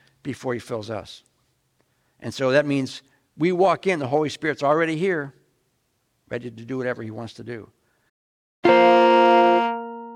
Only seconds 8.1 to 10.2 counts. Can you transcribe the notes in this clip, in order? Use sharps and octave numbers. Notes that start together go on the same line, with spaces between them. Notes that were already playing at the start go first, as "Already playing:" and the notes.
A#3 F4 C5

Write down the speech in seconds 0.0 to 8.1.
before he fills us. And so that means we walk in, the Holy Spirit's already here, ready to do whatever he wants to do.